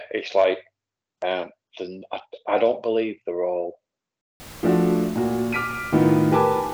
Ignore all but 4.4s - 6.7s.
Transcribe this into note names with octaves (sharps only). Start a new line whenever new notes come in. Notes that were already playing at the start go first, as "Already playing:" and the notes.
F3 A3 D4 F#4
A#2 F#4
D6 F6 B6 D7 D#7
A2 D#3 B3 D#4 F4
G4 A#4 B4 G#5 A5 D6